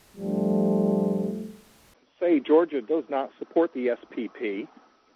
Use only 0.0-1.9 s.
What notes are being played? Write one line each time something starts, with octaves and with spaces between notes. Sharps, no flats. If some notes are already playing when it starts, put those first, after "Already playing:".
G2 F3 G3 A3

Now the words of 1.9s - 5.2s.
say Georgia does not support the SPP.